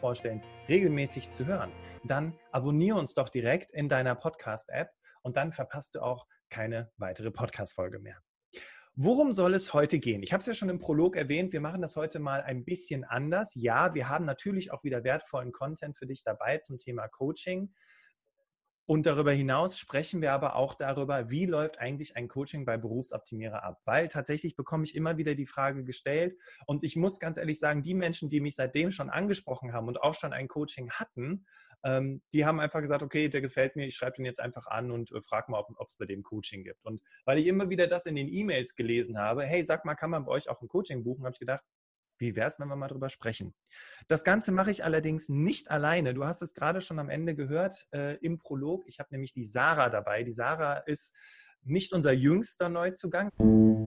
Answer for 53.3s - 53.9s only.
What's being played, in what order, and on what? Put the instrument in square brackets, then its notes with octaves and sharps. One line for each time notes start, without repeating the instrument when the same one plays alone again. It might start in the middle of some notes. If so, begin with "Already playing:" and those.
[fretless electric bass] A2